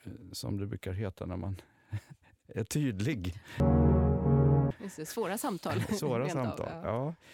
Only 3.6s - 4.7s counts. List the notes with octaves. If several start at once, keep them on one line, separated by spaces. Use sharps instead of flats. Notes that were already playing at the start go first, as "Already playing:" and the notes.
Already playing: D#2 C#3 F#3
D#2 C#3